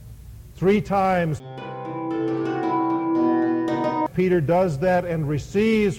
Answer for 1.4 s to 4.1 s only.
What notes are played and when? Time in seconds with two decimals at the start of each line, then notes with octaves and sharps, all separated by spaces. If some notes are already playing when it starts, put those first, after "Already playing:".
Already playing: C3
1.57 G3 B4
1.85 E3
2.11 C3 A4
2.28 G4
2.37 C3
2.45 F#4
2.63 G3 E4
2.90 E3
3.15 B2
3.42 B2
3.68 B3 D#4
3.84 D#4